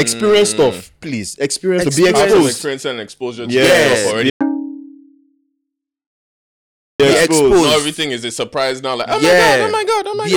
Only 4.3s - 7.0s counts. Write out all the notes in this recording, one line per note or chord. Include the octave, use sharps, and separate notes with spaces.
C#4 D#4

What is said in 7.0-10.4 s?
be exposed. Not everything is a surprise now. Like, oh yeah, my god, oh my god, oh my be god.